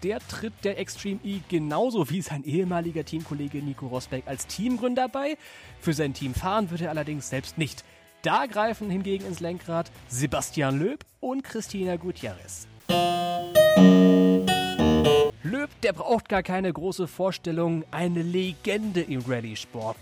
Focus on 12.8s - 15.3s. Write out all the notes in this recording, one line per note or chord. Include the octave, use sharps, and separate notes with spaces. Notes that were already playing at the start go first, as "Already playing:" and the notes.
F3
D#5
F#2
F#4
D#2
D3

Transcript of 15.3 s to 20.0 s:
Löb, der braucht gar keine große Vorstellung. Eine Legende im Rallye-Sport.